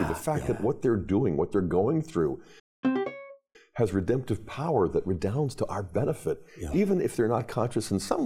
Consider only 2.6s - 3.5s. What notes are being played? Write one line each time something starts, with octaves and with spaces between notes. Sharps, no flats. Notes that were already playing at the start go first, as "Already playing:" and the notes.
C4
G4
C#5